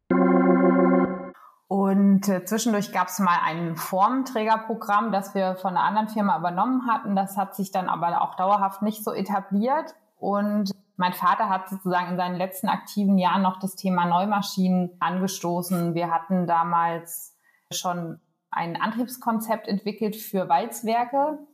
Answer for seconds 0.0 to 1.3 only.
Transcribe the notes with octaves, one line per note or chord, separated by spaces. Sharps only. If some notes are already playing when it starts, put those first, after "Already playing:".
F#3 C4 F4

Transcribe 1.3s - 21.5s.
Und äh, zwischendurch gab es mal ein Formträgerprogramm, das wir von einer anderen Firma übernommen hatten. Das hat sich dann aber auch dauerhaft nicht so etabliert. Und mein Vater hat sozusagen in seinen letzten aktiven Jahren noch das Thema Neumaschinen angestoßen. Wir hatten damals schon ein Antriebskonzept entwickelt für Walzwerke,